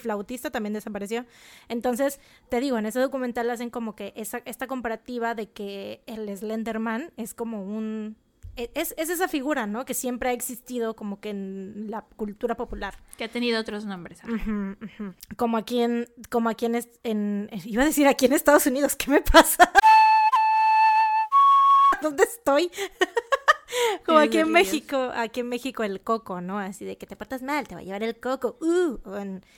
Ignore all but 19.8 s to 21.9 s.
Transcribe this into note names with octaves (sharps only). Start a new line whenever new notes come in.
A5
C6
A5
C#6